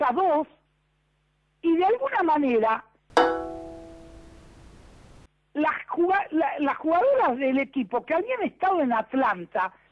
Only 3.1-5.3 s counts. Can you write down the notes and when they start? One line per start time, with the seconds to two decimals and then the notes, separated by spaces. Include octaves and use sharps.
3.17 E3 F#4